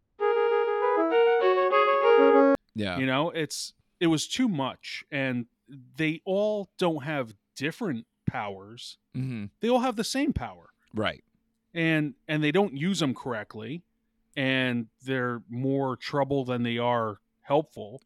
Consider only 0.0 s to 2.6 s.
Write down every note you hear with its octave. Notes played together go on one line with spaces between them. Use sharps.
G#4 A#4
G#4
G#4
G#4
B4
E4
A#4 F#5
F#5
F#4 C#5
C#5
G#4 C#5
C#5
G#4 A#4
C#4
C#4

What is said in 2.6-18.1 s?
Yeah. You know, it's it was too much and they all don't have different powers. hmm They all have the same power. Right. And and they don't use them correctly and they're more trouble than they are helpful.